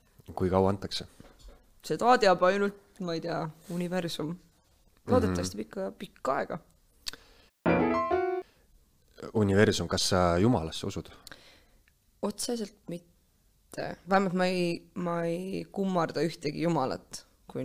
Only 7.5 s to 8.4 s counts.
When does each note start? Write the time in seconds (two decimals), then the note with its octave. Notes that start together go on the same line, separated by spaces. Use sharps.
7.66 B1 F2 A#3 B4 C#5 D7
7.79 B3 E4 G#4 A4
7.91 E5 C6
8.11 F4 F#4